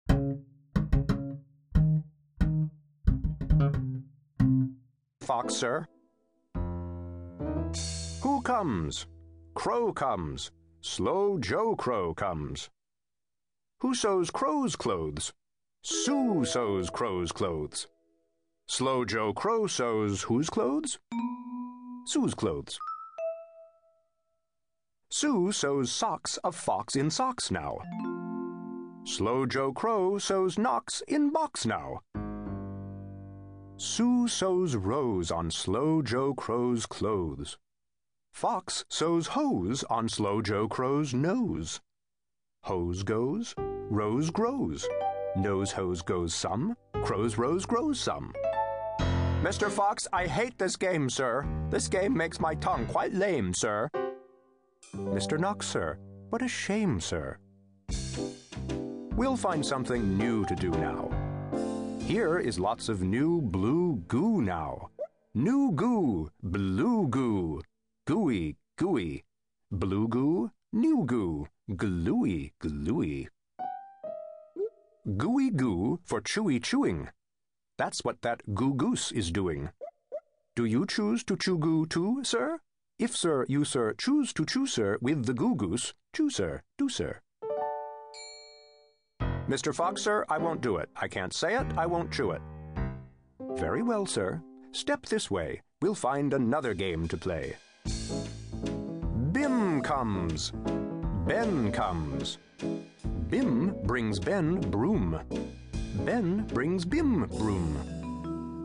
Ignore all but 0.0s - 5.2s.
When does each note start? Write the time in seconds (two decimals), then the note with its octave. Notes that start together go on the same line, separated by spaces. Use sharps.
0.09 C#3
0.76 D#3
0.93 C#3
1.09 C#3
1.75 D#3
2.41 D#3
3.07 C3
3.24 D#3
3.41 C#3
3.50 D#3
3.60 C#3
3.74 C3
4.40 C3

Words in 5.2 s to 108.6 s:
Fox, sir. Who comes? Crow comes. Slow Joe Crow comes. Who sews Crow's clothes? Sue sews Crow's clothes. Slow Joe Crow sews whose clothes? Sue's clothes. Sue sews socks of fox in socks now. Slow Joe Crow sews Knox in box now. Sue sews rows on Slow Joe Crow's clothes. Fox sews hose on Slow Joe Crow's nose. Hose goes, rose grows. Nose hose goes some, crow's rose grows some. Mr. Fox, I hate this game, sir. This game makes my tongue quite lame, sir. Mr. Knox, sir. What a shame, sir. We'll find something new to do now. Here is lots of new blue goo now. New goo, blue goo, gooey, gooey, blue goo, new goo, gluey, gluey. Gooey goo for chewy chewing. That's what that goo goose is doing. Do you choose to chew goo too, sir? If, sir, you, sir, choose to chew, sir, with the goo goose, chew, sir, do, sir. Mr. Fox, sir, I won't do it. I can't say it, I won't chew it. Very well, sir. Step this way. We'll find another game to play. Bim comes. Ben comes. Bim brings Ben broom. Ben brings Bim broom.